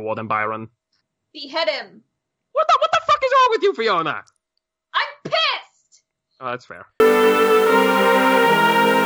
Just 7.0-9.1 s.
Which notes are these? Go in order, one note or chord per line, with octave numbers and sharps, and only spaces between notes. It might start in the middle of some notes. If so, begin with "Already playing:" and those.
Already playing: G3 B3 D4 A4
G3 C4 A#4
E3 G#3 C4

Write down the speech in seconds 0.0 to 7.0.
Warden Byron? Behead him. What the what the fuck is wrong with you, Fiona? I'm pissed. Oh, that's fair.